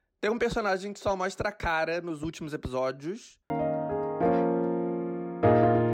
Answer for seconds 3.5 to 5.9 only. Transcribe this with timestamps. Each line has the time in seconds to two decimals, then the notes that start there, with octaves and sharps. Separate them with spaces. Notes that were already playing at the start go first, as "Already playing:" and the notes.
Already playing: D#3 A#3 C#4 F5 A#5
3.59 D#5
3.89 G#4
4.20 F3 A#3 C#4 F4
5.43 A#2 A#3 D#4 G#4
5.63 F4
5.75 F4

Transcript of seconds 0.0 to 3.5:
tem um personagem que só mostra a cara nos últimos episódios.